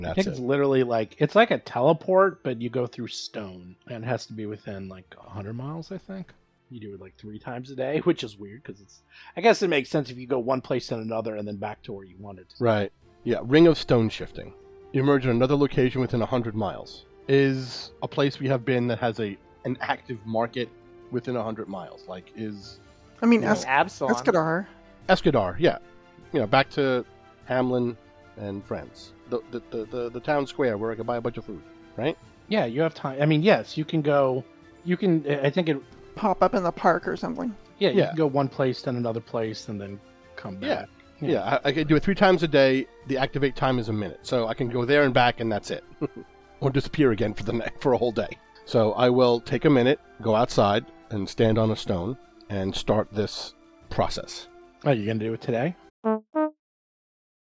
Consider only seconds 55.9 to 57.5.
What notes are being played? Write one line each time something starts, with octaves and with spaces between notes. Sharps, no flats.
A3
D#4